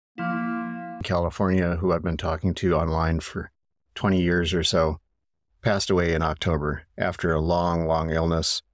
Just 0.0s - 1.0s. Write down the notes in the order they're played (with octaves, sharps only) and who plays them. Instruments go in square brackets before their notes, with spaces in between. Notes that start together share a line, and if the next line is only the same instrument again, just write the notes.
[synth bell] F3 E4 [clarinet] A#3